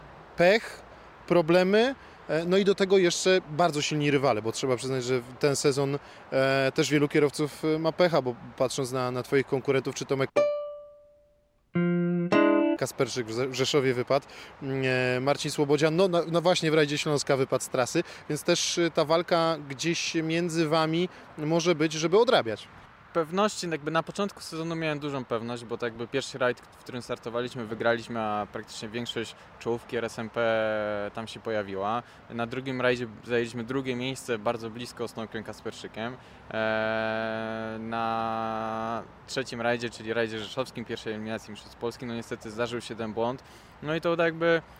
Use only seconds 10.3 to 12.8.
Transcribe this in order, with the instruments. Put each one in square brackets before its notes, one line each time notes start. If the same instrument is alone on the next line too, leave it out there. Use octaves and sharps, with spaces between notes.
[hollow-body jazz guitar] D5
[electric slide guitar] F3
[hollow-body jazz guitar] G#3 [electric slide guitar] D4 E4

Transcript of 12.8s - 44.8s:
Kasperczyk w Ze- w Rzeszowie wypadł, mm, Marcin Słobodzian, no, no, no właśnie w rajdzie Śląska wypadł z trasy, więc też ta walka gdzieś między Wami może być, żeby odrabiać. Pewności, jakby na początku sezonu miałem dużą pewność, bo tak jakby pierwszy rajd, w którym startowaliśmy, wygraliśmy, a praktycznie większość czołówki RSMP tam się pojawiła. Na drugim rajdzie zajęliśmy drugie miejsce, bardzo blisko Snowkiem Kasperszykiem. Eee, Na trzecim rajdzie, czyli rajdzie rzeszowskim, pierwszej eliminacji Mistrzostw Polski, no niestety zdarzył się ten błąd. No i to tak jakby